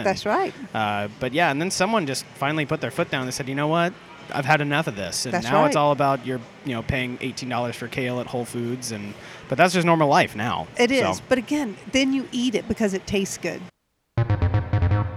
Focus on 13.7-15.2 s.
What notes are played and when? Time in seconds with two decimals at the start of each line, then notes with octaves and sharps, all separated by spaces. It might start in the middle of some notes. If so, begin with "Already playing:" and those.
14.18 A#2
14.30 G#2
14.42 F2
14.54 G#2
14.73 G#2
14.82 F2
14.91 G#2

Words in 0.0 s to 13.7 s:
And, That's right. Uh, but yeah, and then someone just finally put their foot down and said, you know what? I've had enough of this, and That's now it's all about you're you know paying eighteen dollars for kale at Whole Foods, and but that's just normal life now. It is, So, but again, then you eat it because it tastes good.